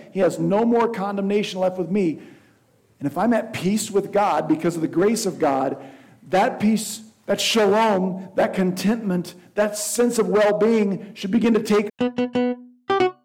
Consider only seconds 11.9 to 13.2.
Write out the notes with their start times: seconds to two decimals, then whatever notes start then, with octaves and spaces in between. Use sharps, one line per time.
12.01 B3
12.18 B3
12.35 B3
12.90 G4
13.00 F#4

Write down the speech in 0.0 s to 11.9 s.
He has no more condemnation left with me. And if I'm at peace with God because of the grace of God, that peace, that shalom, that contentment, that sense of well being should begin to take